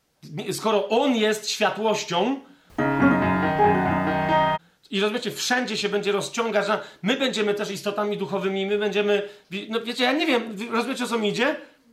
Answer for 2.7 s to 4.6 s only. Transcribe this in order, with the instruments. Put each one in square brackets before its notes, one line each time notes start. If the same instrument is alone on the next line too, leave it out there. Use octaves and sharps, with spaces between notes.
[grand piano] C#3 [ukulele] D#4
[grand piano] F#2 [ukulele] C#4
[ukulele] D#4
[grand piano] F#2
D#3
[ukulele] G#4
[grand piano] F#2
[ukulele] F#4
[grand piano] F#2
[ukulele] D#4
[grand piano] D#3
D#4